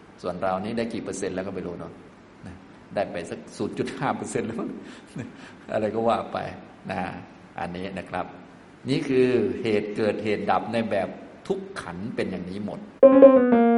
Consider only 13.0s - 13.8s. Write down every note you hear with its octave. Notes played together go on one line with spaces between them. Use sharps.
C4
C#4
C4
B3
A#3